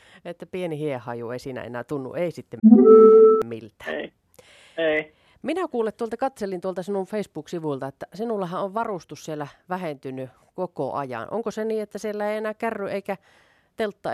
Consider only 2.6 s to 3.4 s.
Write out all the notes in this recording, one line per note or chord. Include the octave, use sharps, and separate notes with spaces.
A3
B3
G4
A4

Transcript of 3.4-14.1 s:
miltään. Ei, ei. Minä kuulet tuolta, katselin tuolta sinun Facebook-sivulta, että sinullahan on varustus siellä vähentynyt koko ajan. Onko se niin, että siellä ei enää kärry eikä teltta